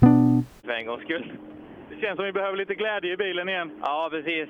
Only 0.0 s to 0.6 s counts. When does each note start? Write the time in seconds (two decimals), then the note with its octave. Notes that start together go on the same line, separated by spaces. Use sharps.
0.02 B2 B3 D4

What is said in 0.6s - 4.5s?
för en gångs skull. Det känns som vi behöver lite glädje i bilen igen. Ja, precis.